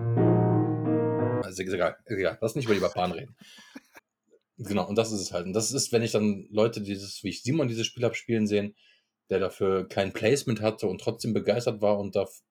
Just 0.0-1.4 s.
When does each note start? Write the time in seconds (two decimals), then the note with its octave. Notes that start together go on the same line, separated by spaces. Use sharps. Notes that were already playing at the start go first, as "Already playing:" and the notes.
Already playing: A#2
0.16 F3 G#3 D#4 F#4
0.50 D#3
0.85 A#3 D#4
1.19 B2